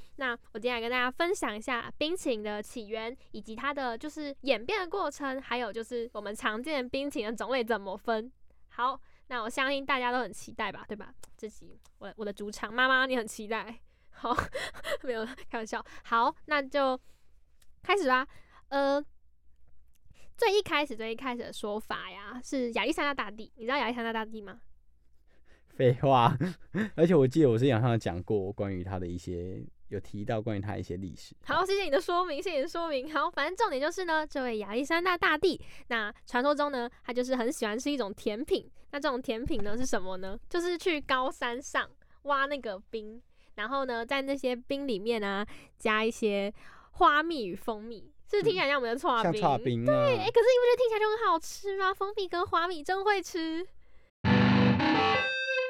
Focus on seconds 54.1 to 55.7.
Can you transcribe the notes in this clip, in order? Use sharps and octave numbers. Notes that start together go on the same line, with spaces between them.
G2 B2
C#4 D#4
A4 G5
C5